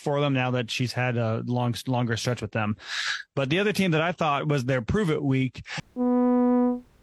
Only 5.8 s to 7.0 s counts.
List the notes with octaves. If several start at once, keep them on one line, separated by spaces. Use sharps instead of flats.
B3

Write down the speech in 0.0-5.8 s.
for them now that she's had a long longer stretch with them. But the other team that I thought was their prove it week